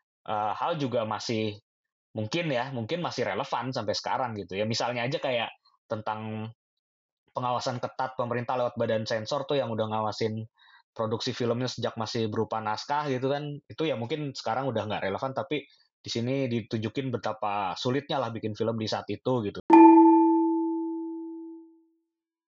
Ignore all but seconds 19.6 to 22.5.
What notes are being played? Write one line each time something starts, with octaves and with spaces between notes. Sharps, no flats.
E4 A5